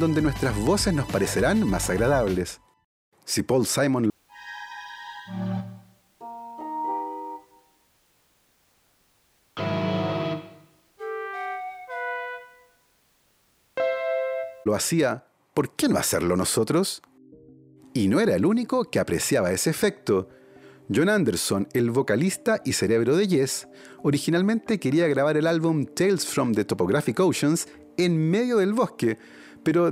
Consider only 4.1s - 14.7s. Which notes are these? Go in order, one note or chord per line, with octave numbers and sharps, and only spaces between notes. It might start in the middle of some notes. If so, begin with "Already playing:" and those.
G#5 A#5 B5 G6 G#6 A#6
A2 F#3 D5 G5
A#3
D#4 A#5
G4 B4
G#2 D#3 F#3 E4
G4 A4
F#5
B4 F5
C5 E5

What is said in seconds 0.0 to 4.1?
donde nuestras voces nos parecerán más agradables. Si Paul Simon